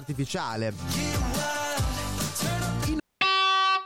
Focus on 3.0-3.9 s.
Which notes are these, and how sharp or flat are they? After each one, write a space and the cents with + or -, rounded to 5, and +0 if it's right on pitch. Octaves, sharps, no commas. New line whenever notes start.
G4 -40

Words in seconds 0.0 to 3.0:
artificiale. In